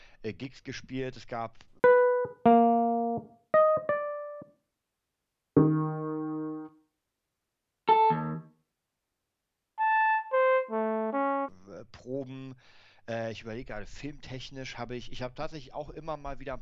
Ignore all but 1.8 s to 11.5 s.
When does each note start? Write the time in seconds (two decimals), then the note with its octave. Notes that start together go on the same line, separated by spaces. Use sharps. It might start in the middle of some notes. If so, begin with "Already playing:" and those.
1.84 B4
2.46 A#3
3.54 D#5
3.89 D5
5.57 D#3
7.89 A4
8.10 D#2
9.80 A5
10.33 C5
10.71 A3
11.13 C#4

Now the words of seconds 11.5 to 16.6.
äh, Proben. Äh, ich überlege gerade, filmtechnisch habe ich, ich habe tatsächlich auch immer mal wieder ein